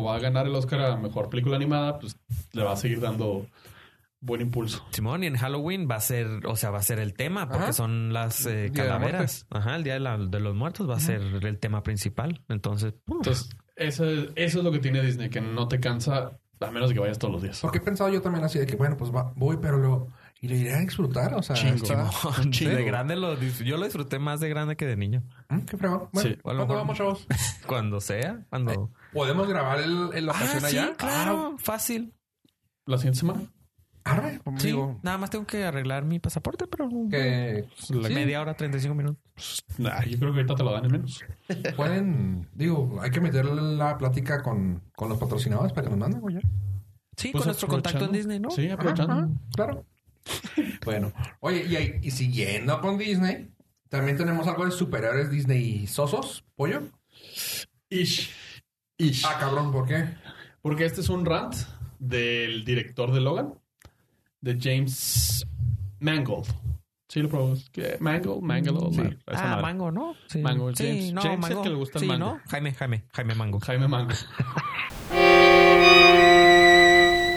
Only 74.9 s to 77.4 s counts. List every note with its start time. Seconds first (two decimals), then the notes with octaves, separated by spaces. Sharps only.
75.14 F3 G4 C#5
75.81 F#4 D#6
76.20 B6